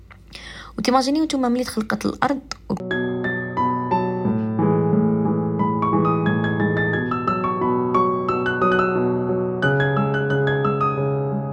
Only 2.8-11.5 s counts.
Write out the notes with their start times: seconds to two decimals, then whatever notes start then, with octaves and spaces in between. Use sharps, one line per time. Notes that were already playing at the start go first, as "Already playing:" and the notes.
Already playing: B2 F#3
2.91 B2 G#6
3.24 F#3 A6
3.57 B2 B5
3.91 F#3 A5
4.25 A2
4.59 E3 G#3
4.93 A2
5.25 E3 G#3
5.59 A2 B5
5.82 C#6
5.93 E3 G#3
6.05 D#6
6.26 A2 G#6
6.44 G#6
6.60 E3 G#3 A6
6.77 A6
6.93 B2 G#6
7.11 E6
7.27 F#3 E6
7.44 C#6
7.61 B2 B5
7.94 F#3 C#6
8.29 B2 E6
8.46 F#6
8.62 F#3 D#6
8.72 F#6
8.79 E6
8.95 B2
9.29 F#3
9.62 C#3 F#6
9.80 G#6
9.97 G#3 E6
10.14 F#6
10.30 C#3 F#6
10.47 G#6
10.65 G#3 E6
10.81 D#6
10.97 C#3
11.32 G#3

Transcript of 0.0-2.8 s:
وتيماجينيو نتوما ملي تخلقت الأرض